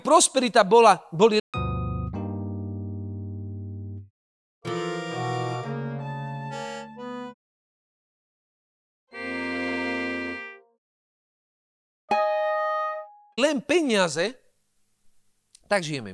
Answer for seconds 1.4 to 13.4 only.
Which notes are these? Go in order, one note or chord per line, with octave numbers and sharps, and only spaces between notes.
D2 G2 B2 F3 B3 D#6
G2 A#3 D#4 G4
E3 F3 F4 A4 A#4 F5 D6
B2 F#4
D2 C#3 A#3
A5
A#3 C#4
B3 B4
F2 A#3 G4 C5 C7
D#5 G#5